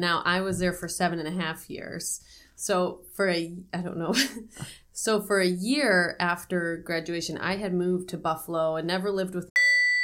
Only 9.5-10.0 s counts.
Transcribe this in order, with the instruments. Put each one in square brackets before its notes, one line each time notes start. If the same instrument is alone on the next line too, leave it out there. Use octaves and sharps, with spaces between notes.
[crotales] B6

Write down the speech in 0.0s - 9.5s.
Now, I was there for seven and a half years. So for a, I don't know. so for a year after graduation, I had moved to Buffalo and never lived with